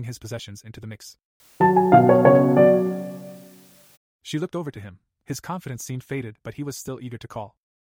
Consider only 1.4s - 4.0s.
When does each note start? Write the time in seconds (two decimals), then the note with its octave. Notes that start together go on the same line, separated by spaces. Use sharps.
1.60 F#3 A5
1.76 G#5
1.92 B2 F5
2.09 C#5
2.25 C#3 C#5
2.57 F#3 D5